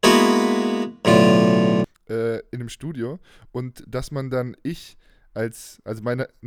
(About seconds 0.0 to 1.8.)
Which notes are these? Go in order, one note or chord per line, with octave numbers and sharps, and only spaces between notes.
G#3 A#3 B3 E4 F#4 B4
B1 A2 D3 F4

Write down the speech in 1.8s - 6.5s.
äh, in dem Studio und dass man dann ich als, also mein